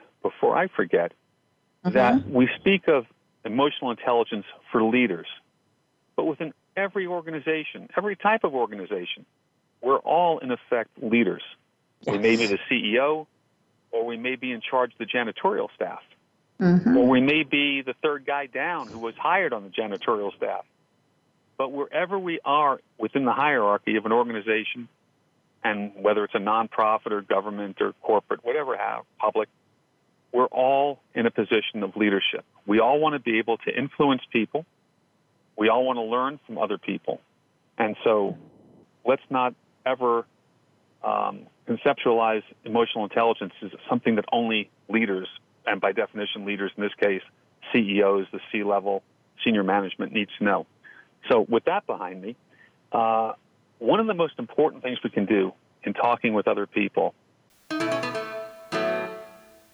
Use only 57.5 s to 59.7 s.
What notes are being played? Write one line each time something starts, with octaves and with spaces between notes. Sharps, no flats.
D#4
B2 A3 E4
C#4
B3
A3
A2 F#3 A3 B3